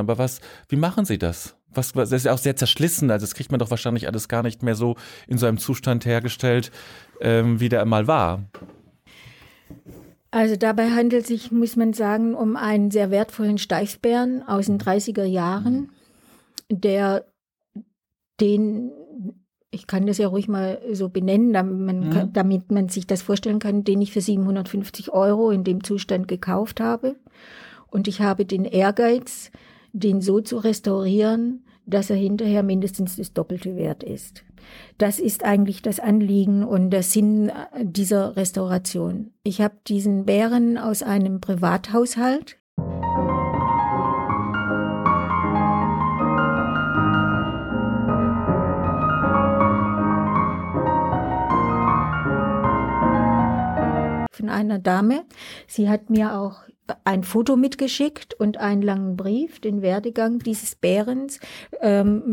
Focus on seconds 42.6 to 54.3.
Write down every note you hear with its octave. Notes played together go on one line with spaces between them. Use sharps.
F1
A#5
D#2 D#3 F#3 C4
C6
C#2 A#5
C6
A#5
G#5
C3 F#3
C6
G#2 C#6
F6
D#3 G#3 C4 D#4
F2 C#6
C6
D#3 G#3
G#5
D#2 A#5
C6
D#3 A#3 C#4 D#6
F6
G#1 D#6
F6
G#2 D#3 D#6
F6
C2
A#2 G#3 C4
F#1 D#6
F2 C#3 F#3
G#1 D#6
D#6
F6
F#2 D#3 G#3 C#4
C#6
G#2 C#6
C#6
D#6
D#3 G#3 D#4
C#6
C6
F2 C#6
C#3 F3 C4 D#4
A#5
C2 F#5
A#5
A#2 F3 A#3 D#4 C6
D#6
D#6
D#2 C#6
F6
C#3 G#3 C#4
D#6
C2 C6
A#5
A#2 F3 C4 D#4
G#5
F2 F#5
F#5
D#3 A#3 D#5
F5